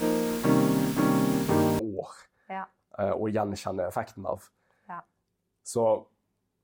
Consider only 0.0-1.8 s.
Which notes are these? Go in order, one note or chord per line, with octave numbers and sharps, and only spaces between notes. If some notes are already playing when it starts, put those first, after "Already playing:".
Already playing: F3 A#3 D#4 A#4
C3 D#3 G3 A#3 C#4
C3 D#3 G3 A#3 C#4
G2 D#3 A#3 D#4 G4